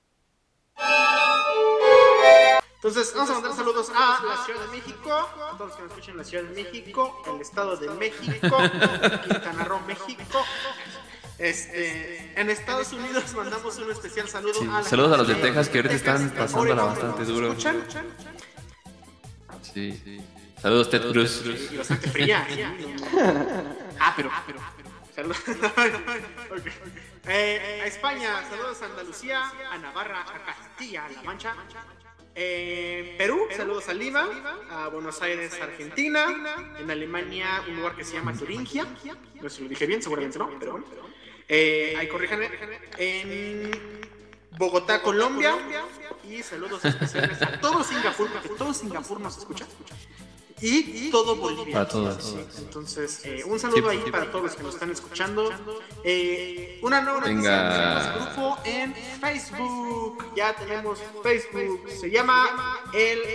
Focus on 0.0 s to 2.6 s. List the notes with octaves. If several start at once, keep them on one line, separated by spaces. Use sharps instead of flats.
D5 G#5 A5 E6 G6
D#6 E6
A4 D5
G#4 A4 B4 C5 G#5 C#6
E5 G5 C6 A#6 D7